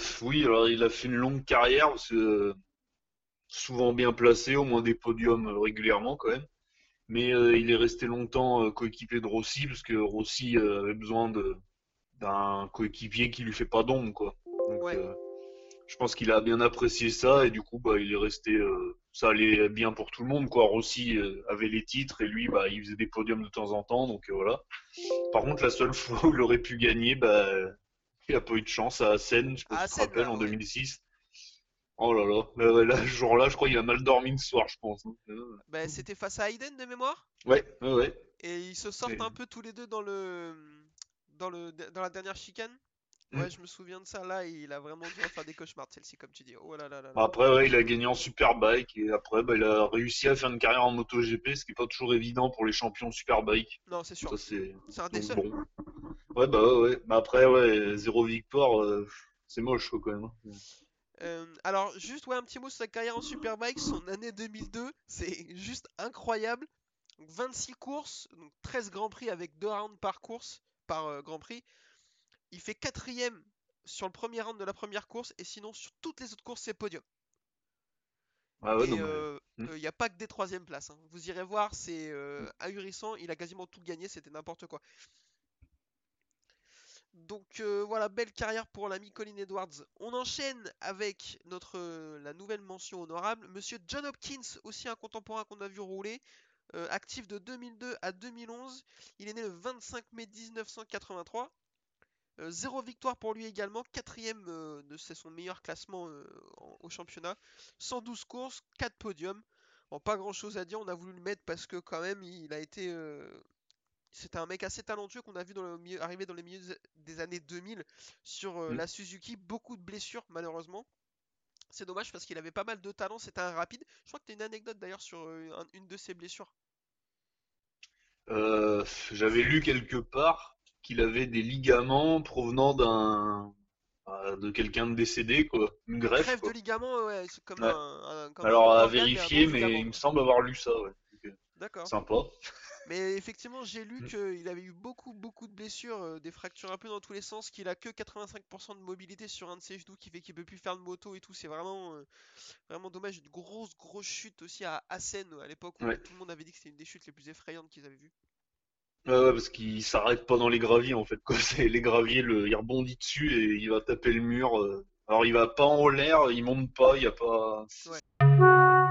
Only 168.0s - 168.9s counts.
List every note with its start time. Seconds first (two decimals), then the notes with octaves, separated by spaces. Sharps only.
168.21 C#3
168.39 F#4